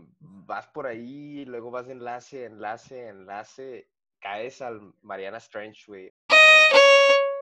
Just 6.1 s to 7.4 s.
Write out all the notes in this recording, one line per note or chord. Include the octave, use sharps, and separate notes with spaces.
D#5
C#5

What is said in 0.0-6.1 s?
vas por ahí, luego vas de enlace, enlace, enlace, caes al Mariana Strange, güey.